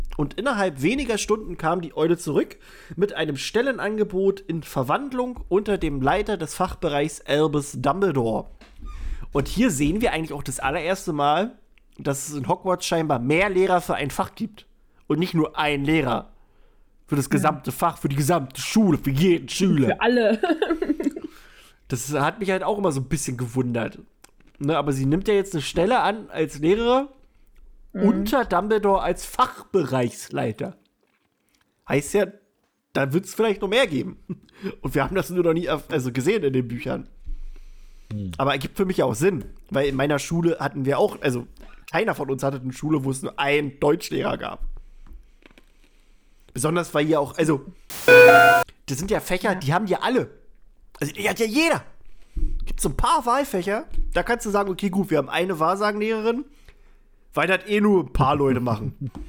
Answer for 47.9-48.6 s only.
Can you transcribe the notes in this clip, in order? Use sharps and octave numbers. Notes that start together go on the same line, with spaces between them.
B2 B4
F5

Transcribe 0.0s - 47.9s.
Und innerhalb weniger Stunden kam die Eule zurück mit einem Stellenangebot in Verwandlung unter dem Leiter des Fachbereichs Albus Dumbledore. Und hier sehen wir eigentlich auch das allererste Mal, dass es in Hogwarts scheinbar mehr Lehrer für ein Fach gibt. Und nicht nur ein Lehrer. Für das gesamte ja. Fach, für die gesamte Schule, für jeden Schüler. Für alle. das hat mich halt auch immer so ein bisschen gewundert. Ne, aber sie nimmt ja jetzt eine Stelle an als Lehrerin mhm. unter Dumbledore als Fachbereichsleiter. Heißt ja, da wird es vielleicht noch mehr geben. Und wir haben das nur noch nie also gesehen in den Büchern. Hm. Aber ergibt für mich auch Sinn, weil in meiner Schule hatten wir auch, also keiner von uns hatte eine Schule, wo es nur einen Deutschlehrer gab. Besonders weil hier auch, also,